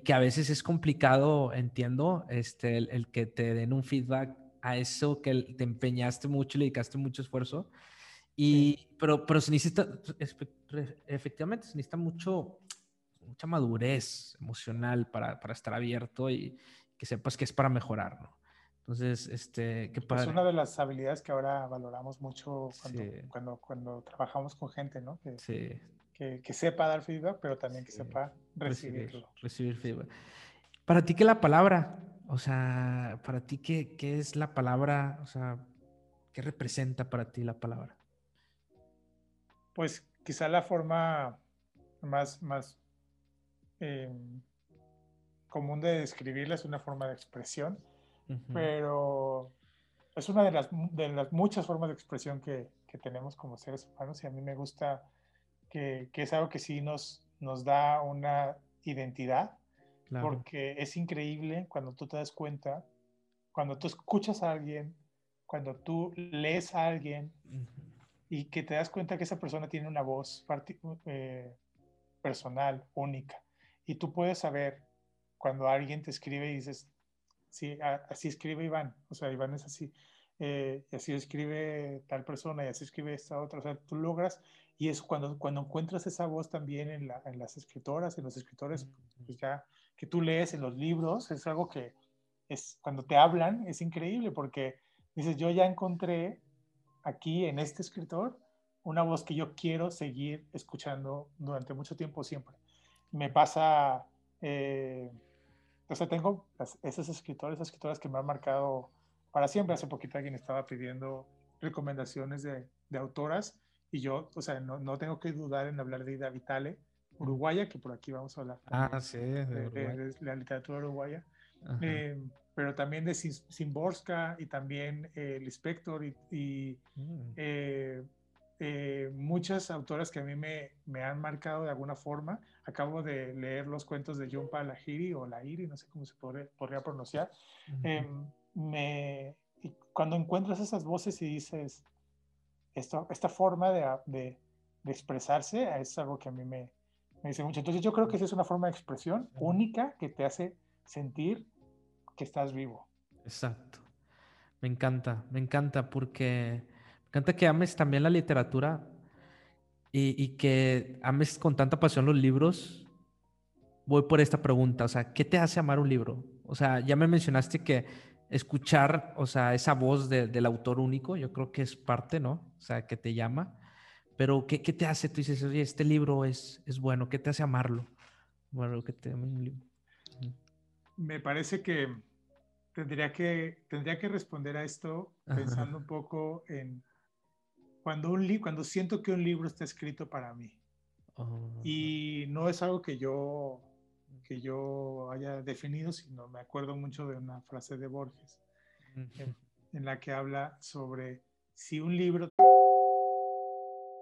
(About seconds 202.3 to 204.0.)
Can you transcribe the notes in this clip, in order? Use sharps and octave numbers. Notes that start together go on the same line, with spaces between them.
G4 C5 F#5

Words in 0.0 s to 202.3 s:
que a veces es complicado, entiendo, este, el, que te den un feedback a eso que te empeñaste mucho, le dedicaste mucho esfuerzo. Y, pero, pero se necesita, efectivamente, se necesita mucho, mucha madurez emocional para, para estar abierto y que sepas que es para mejorar, ¿no? Entonces, este, qué padre. Es una de las habilidades que ahora valoramos mucho cuando, cuando, cuando, trabajamos con gente, ¿no? Que, sí que, sepa dar feedback, pero también que sepa recibirlo. Recibir, feedback. Para ti, ¿qué es la palabra? O sea, para ti, ¿qué, ¿qué, es la palabra? O sea, ¿qué representa para ti la palabra? Pues quizá la forma más, más em, común de describirla es una forma de expresión, pero es una de las, de las muchas formas de expresión que, que tenemos como seres humanos y a mí me gusta que, es algo que sí nos, nos da una identidad, porque es increíble cuando tú te das cuenta, cuando tú escuchas a alguien, cuando tú lees a alguien y que te das cuenta que esa persona tiene una voz eh, personal, única. Y tú puedes saber cuando alguien te escribe y dices, sí, así escribe Iván, o sea, Iván es así, eh, y así escribe tal persona y así escribe esta otra, o sea, tú logras y es cuando, cuando encuentras esa voz también en, la, en, las escritoras, en los escritores, pues ya que tú lees en los libros, es algo que es, cuando te hablan es increíble porque dices, yo ya encontré aquí en este escritor una voz que yo quiero seguir escuchando durante mucho tiempo siempre. Me pasa, eh, sea, tengo esos escritores, esas escritoras que me han marcado para siempre. Hace poquito alguien estaba pidiendo recomendaciones de, de autoras y yo, o sea, no, no, tengo que dudar en hablar de Ida Vitale, uruguaya, que por aquí vamos a hablar. Ah, sí, de, la literatura uruguaya. Eh, pero también de Simborska y también eh, el Spector y, mm. eh, muchas autoras que a mí me, me, han marcado de alguna forma. Acabo de leer los cuentos de Jhumpa Lahiri o Lahiri, no sé cómo se podría, podría pronunciar. Em, me, cuando encuentras esas voces y dices, esta forma de, de, expresarse es algo que a mí me, me, dice mucho. Entonces yo creo que esa es una forma de expresión única que te hace sentir que estás vivo. Exacto. Me encanta, me encanta porque encanta que ames también la literatura y, y que ames con tanta pasión los libros. Voy por esta pregunta, o sea, ¿qué te hace amar un libro? O sea, ya me mencionaste que escuchar, o sea, esa voz del autor único, yo creo que es parte, ¿no? O sea, que te llama. Pero, ¿qué, qué te hace? Tú dices, oye, este libro es, es bueno, ¿qué te hace amarlo? Bueno, que te un libro. Me parece que tendría que, tendría que responder a esto pensando un poco en cuando, un cuando siento que un libro está escrito para mí. Oh, y no es algo que yo que yo haya definido, sino me acuerdo mucho de una frase de Borges, en, la que habla sobre si un libro